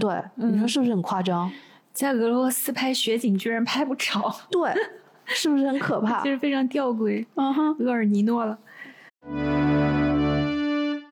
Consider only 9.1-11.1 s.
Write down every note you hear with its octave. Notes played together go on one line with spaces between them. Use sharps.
D2 D3 A3 B3 D4 B4
D4 D5